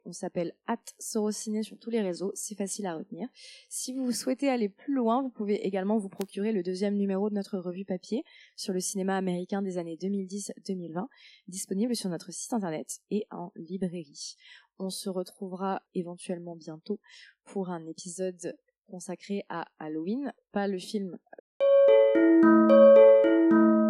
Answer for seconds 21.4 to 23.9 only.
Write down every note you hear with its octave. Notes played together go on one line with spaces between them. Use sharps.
C#5
A4
E4
A3
C#5
A4
E4
A3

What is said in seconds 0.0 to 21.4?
On s'appelle at Sorociné sur tous les réseaux, c'est facile à retenir. Si vous souhaitez aller plus loin, vous pouvez également vous procurer le deuxième numéro de notre revue papier sur le cinéma américain des années 2010-2020, disponible sur notre site internet et en librairie. On se retrouvera éventuellement bientôt pour un épisode consacré à Halloween, pas le film,